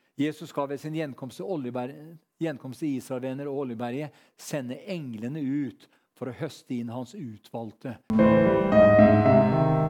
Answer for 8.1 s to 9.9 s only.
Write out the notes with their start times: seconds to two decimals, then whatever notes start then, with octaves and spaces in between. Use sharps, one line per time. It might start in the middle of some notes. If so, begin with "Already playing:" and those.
Already playing: A2
8.19 E3 C5
8.45 G3
8.72 G#2 D#5
8.99 G#2 E5
9.25 C3 E5
9.52 D#3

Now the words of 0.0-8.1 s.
Jesus skal ved sin gjenkomst til Israelvenner og Oljeberget sende englene ut for å høste inn hans utvalgte